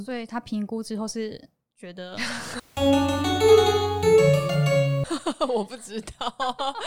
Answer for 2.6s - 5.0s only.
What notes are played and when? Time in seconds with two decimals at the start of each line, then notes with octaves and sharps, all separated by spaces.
2.77 F#2 C#4
2.93 D4
3.09 D4
3.24 F#4
3.41 A4
3.48 G#4
3.58 F#4
3.66 G#4
4.03 F3 A4
4.18 D3 C#5
4.34 F3 D5
4.49 D3 F5
4.66 C#3 C#5